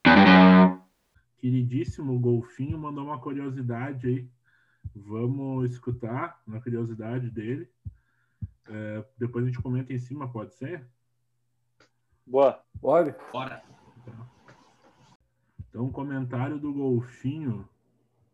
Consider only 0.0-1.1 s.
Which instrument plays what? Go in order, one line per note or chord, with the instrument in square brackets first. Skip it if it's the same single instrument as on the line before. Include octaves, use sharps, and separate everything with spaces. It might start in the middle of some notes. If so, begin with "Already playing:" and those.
[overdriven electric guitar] E2
G2
F#2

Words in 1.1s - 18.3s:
queridíssimo Golfinho mandou uma curiosidade aí. Vamos escutar uma curiosidade dele. É, depois a gente comenta em cima, pode ser? Boa. Olha, Bora. Então, um comentário do Golfinho